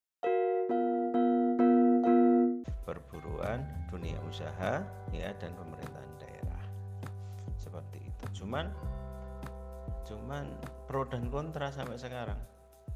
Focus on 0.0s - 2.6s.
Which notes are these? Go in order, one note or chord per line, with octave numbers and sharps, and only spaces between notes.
F#4 A#4 F5
B3 F4 A#4 F5
B3 F4 A#4 F5
B3 F4 A#4 F5
B3 F4 A#4 F5